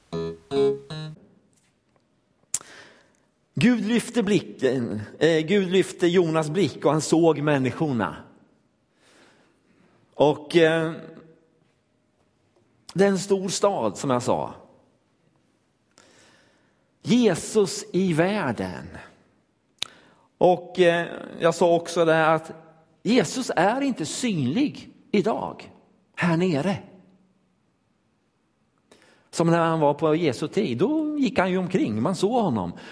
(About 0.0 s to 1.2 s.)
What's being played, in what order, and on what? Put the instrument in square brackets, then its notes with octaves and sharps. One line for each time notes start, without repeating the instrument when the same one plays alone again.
[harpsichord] E2
C#3
G#3
D#3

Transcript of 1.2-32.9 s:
Gud lyfte blicken, eh, Gud lyfte Jonas blick och han såg människorna. Och eh, det är en stor stad som jag sa. Jesus i världen. Och eh, jag sa också det att Jesus är inte synlig idag här nere. Som när han var på Jesu tid, då gick han ju omkring, man såg honom.